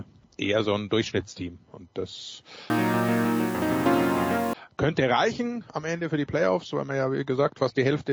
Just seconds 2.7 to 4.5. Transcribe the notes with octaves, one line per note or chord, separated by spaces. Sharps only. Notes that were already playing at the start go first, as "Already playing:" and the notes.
Already playing: A#2 A#3 D#4
F#3
A#2
A#3
A#2
F#3
F2
D#4
C3
A#3 C#4 F4
F#3
F2
A#3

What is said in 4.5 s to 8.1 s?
könnte reichen am Ende für die Playoffs, weil wir ja, wie gesagt, fast die Hälfte